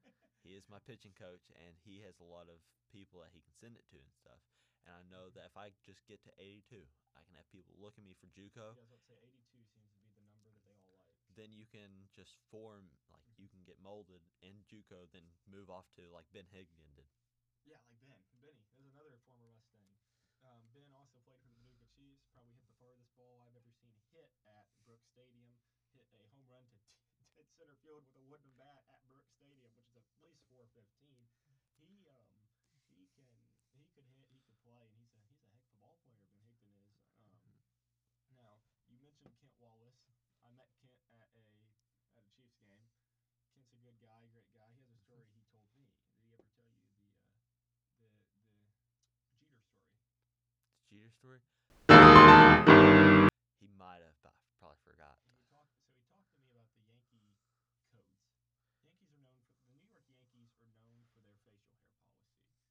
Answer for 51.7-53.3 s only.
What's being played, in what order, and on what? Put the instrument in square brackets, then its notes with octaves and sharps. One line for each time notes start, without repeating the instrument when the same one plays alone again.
[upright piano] E1 D#2 D#3 E6
D#6
C6
A5
G1 G2 D#3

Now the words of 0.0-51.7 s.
He is my pitching coach, and he has a lot of people that he can send it to and stuff. And I know that if I just get to 82, I can have people look at me for JUCO. Yeah, I was about to say 82 seems to be the number that they all like. Then you can just form like you can get molded in JUCO, then move off to like Ben Higdon did. Yeah, like Ben. Benny. There's another former Mustang. Um, ben also played for the Paducah Chiefs. Probably hit the farthest ball I've ever seen hit at Brooks Stadium. Hit a home run to dead center field with a wooden bat at Brooks Stadium, which is at least 415. He um he can he could hit he could play and he's a he's a heck of a ball player. Ben Higdon is. Um, now you mentioned Kent Wallace. I met Kent at a at a Chiefs game. Kent's a good guy, great guy. He has a story he told me. Did he ever tell you the uh, the the Jeter story? The Jeter story,